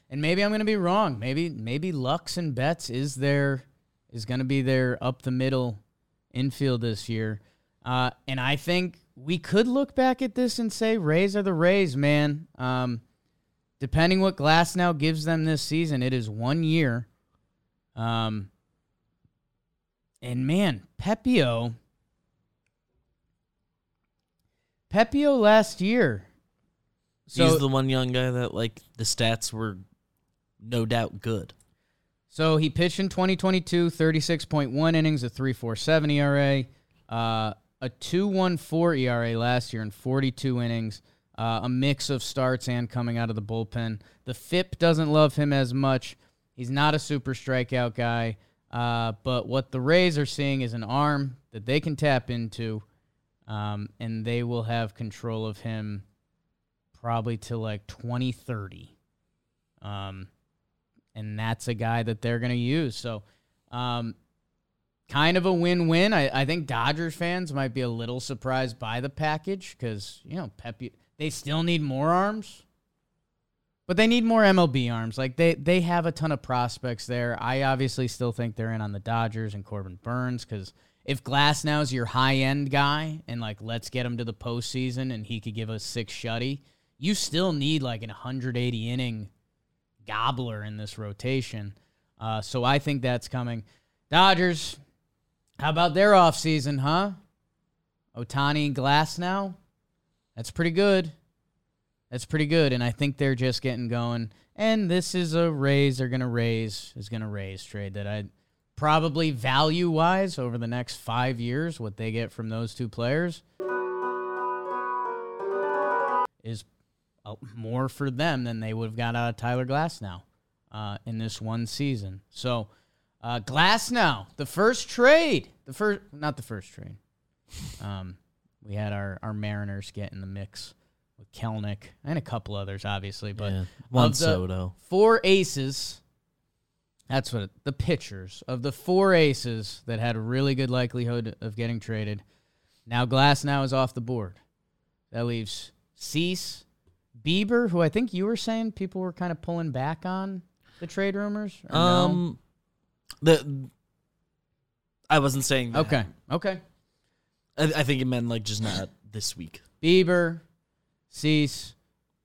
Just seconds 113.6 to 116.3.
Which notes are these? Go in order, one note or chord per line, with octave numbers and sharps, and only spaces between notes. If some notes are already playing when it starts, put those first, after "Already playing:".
Already playing: F#3 D4 F#4
B3 B4
B3 B4
B3 B4
C#5
B3 B4
A#3 A#4
G3 G4
B3 B4
D4 D5
C#4 B4 C#5
B3 B4
A#3 A#4
C#4 C#5
B3 B4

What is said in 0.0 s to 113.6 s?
And maybe I'm going to be wrong. Maybe maybe Lux and Betts is their is going to be their up the middle infield this year. Uh, and I think we could look back at this and say Rays are the Rays, man. Um, depending what Glasnow gives them this season, it is one year. Um, and man, Pepiot. Pepiot last year. So He's the one young guy that like the stats were no doubt good. So he pitched in 2022, 36.1 innings, a 3.47 ERA, uh, a 2.14 ERA last year in 42 innings, uh, a mix of starts and coming out of the bullpen. The FIP doesn't love him as much. He's not a super strikeout guy, uh, but what the Rays are seeing is an arm that they can tap into. um, and they will have control of him probably till like 2030. Um, and that's a guy that they're going to use. So, um, kind of a win-win. I, I think Dodgers fans might be a little surprised by the package because you know Pepe. They still need more arms, but they need more MLB arms. Like they they have a ton of prospects there. I obviously still think they're in on the Dodgers and Corbin Burnes because if Glasnow is your high end guy and like let's get him to the postseason and he could give us six shutty, you still need like an 180 inning gobbler in this rotation. Uh, so I think that's coming. Dodgers, how about their offseason, huh? Ohtani and Glasnow? That's pretty good. That's pretty good. And I think they're just getting going. And this is a raise they're going to raise, is going to raise trade that I probably value wise over the next five years, what they get from those two players